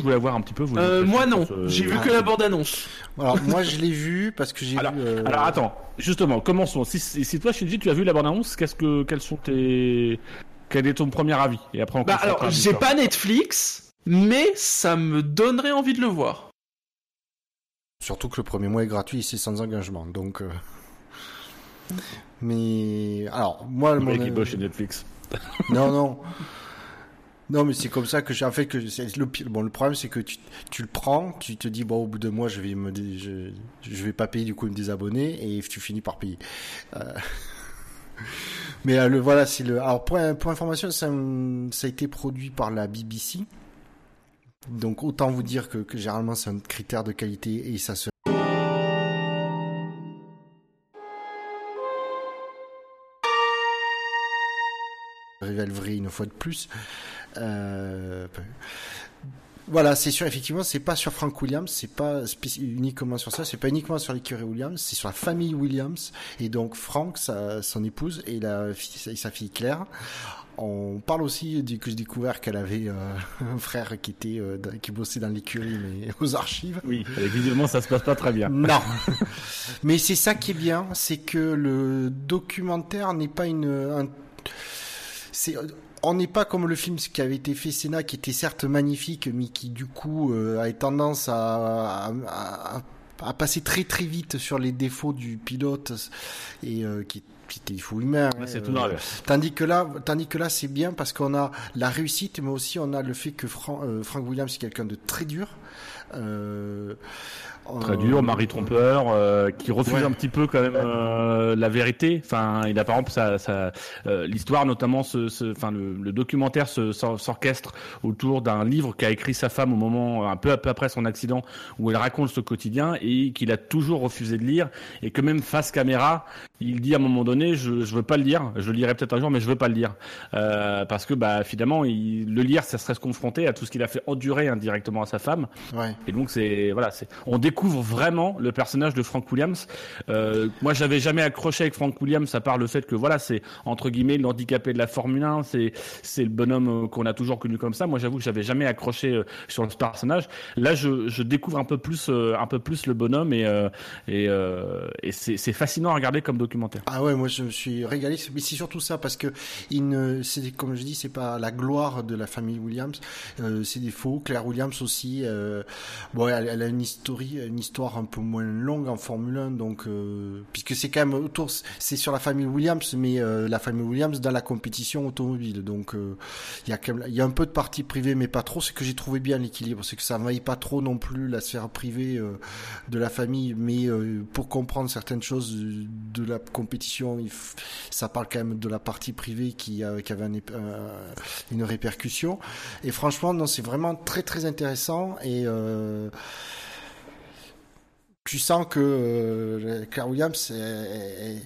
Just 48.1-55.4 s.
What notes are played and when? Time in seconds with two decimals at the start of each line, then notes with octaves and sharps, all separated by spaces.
48.26 D3 E3 G#3 C4 D4 G4 G#4 A#5
50.99 G#4
51.79 C5
53.24 A#4 A#5 D6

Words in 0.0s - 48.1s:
Vous voulez voir un petit peu. Vous Euh, moi non, j'ai vu ah. que la bande-annonce. Alors moi je l'ai vu parce que j'ai Alors, vu. euh, alors attends, justement, commençons. Si, si si toi, Shinji, tu as vu la bande-annonce, qu'est-ce que, quels sont tes, quel est ton premier avis? Et après, on Bah alors, j'ai pas Netflix, mais ça me donnerait envie de le voir. Surtout que le premier mois est gratuit et c'est sans engagement, donc. euh, Mais alors moi Le mon- mec qui bosse chez Netflix. non non non mais c'est comme ça que j'ai en fait que c'est le pire- bon le problème c'est que tu tu le prends tu te dis bon au bout de mois je vais me dé- je je vais pas payer du coup me désabonner et tu finis par payer Euh, mais euh, le voilà c'est le alors pour pour information ça ça a été produit par la BBC donc autant vous dire que, que généralement c'est un critère de qualité et ça se